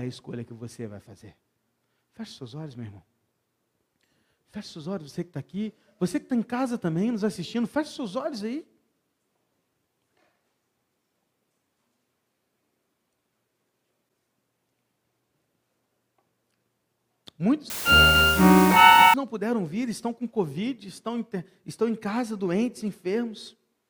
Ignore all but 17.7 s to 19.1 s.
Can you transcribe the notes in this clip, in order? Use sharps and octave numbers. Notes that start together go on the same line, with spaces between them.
D#2 F6
F#3 D4 D#4 F#4
F#5 A5 A#5 E6 F#6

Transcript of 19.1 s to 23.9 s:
não puderam vir, estão com Covid, estão, estão em casa doentes, enfermos.